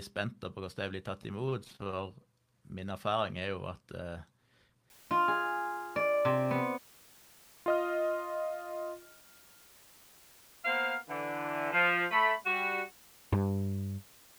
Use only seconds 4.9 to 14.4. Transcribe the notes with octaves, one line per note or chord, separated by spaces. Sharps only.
F4
G#4
D5
C3
B3
F4 D#5 F6
A#3 B3 C5 F5
D3 E3
F3
A3 B5
G3 F#4
G2